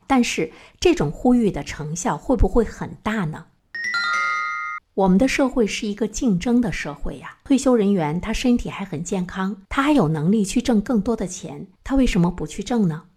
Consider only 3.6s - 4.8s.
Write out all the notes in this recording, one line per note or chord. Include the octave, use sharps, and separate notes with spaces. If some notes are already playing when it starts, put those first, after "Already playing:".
A#6
B6
F6
D#6
C7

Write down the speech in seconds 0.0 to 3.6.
但是这种呼吁的成效会不会很大呢？